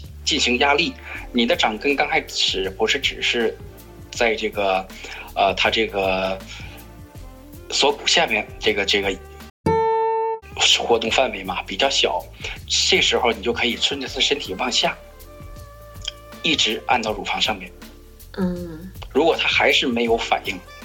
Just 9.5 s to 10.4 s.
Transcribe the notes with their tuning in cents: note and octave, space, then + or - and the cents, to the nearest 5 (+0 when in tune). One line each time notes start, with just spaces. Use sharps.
A4 +30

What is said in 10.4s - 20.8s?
活动范围嘛比较小，这时候你就可以顺着他身体往下，一直按到乳房上面。嗯如果他还是没有反应，